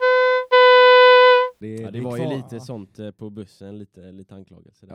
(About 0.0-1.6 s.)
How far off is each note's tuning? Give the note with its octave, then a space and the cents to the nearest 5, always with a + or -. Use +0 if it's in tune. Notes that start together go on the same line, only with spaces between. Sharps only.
B4 +45
B4 +25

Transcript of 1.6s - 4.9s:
Det, Ja, det är var ju lite sånt eh, på bussen, lite, lite anklagelse. där.